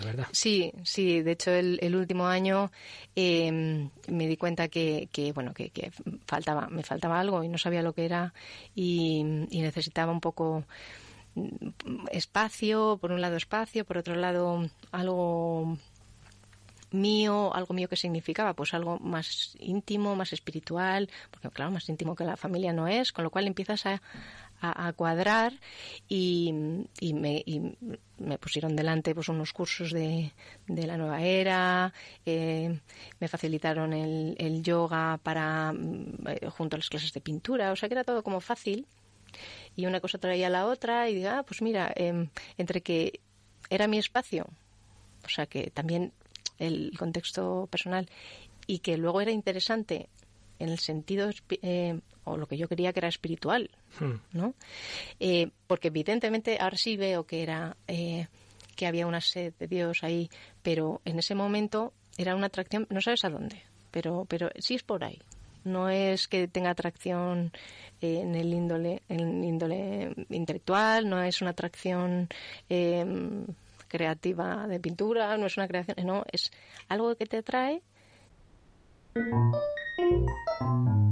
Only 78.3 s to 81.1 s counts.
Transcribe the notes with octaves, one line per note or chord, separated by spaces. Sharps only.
A#3
A#2
D5
A#6
F4
B1
A#5
E5
B2
G#2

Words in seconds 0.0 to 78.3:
¿verdad? Sí, sí. De hecho, el, último año em, me di cuenta que, bueno, que, faltaba, me faltaba algo y no sabía lo que era y, necesitaba un poco mm, espacio, por un lado espacio, por otro lado algo mío, algo mío que significaba, pues algo más íntimo, más espiritual, porque claro, más íntimo que la familia no es, con lo cual empiezas a, a, cuadrar y, y, me, y, me, pusieron delante pues unos cursos de, de la nueva era, eh, me facilitaron el, el yoga para eh, junto a las clases de pintura, o sea que era todo como fácil. Y una cosa traía a la otra y diga, ah, pues mira, eh, entre que era mi espacio, o sea que también el contexto personal y que luego era interesante en el sentido eh, o lo que yo quería que era espiritual, hmm. ¿no? Eh, porque evidentemente ahora sí veo que era eh, que había una sed de Dios ahí, pero en ese momento era una atracción, no sabes a dónde, pero pero sí es por ahí. No es que tenga atracción en el índole, en el índole intelectual, no es una atracción creativa de pintura, no es una creación, no, es algo que te atrae